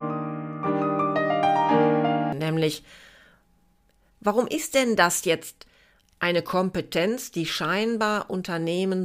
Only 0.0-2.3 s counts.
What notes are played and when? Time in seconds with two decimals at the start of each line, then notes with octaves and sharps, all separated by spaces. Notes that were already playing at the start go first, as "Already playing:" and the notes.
Already playing: D#3 A#3 D4 C6 D6
0.10 D#6
0.63 D#3 G3 D4 D6
0.82 D#6
0.99 D6
1.16 D#5
1.30 F5
1.43 G5
1.56 A#5
1.69 D#3 A#3 D4 G#5
2.04 F5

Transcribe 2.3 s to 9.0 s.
nämlich, warum ist denn das jetzt eine Kompetenz, die scheinbar Unternehmen